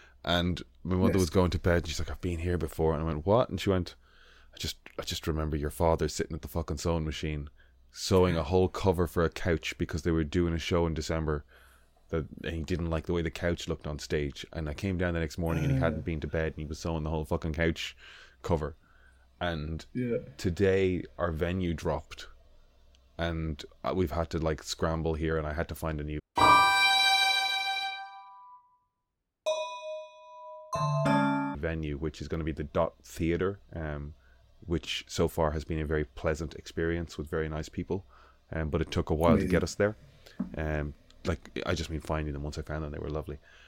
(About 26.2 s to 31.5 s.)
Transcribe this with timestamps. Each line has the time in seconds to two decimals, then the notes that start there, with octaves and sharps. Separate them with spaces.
26.38 G5 B5 D6
29.46 D#5 B5
30.73 D3 E5 C6
31.05 G#3 C#4 D5 A5 F6